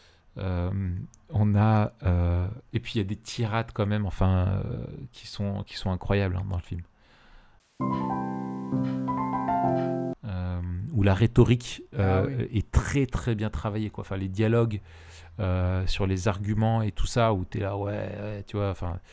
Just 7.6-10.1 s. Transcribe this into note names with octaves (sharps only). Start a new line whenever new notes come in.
C3 E3 G3 C6
B5
A5
G5 B5
C3 G3
B5
A5 C6
G5 B5
F5 A5
C3 F3 E5 G5